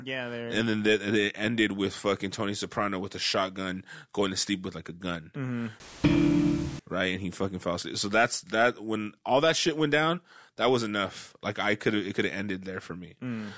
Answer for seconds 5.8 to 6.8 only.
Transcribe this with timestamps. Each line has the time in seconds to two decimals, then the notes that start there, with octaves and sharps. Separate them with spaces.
6.04 F1 D2 E3 D4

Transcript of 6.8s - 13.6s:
right? And he fucking fell asleep. So that's that. When all that shit went down, that was enough. Like I could have, it could have ended there for me. Mm.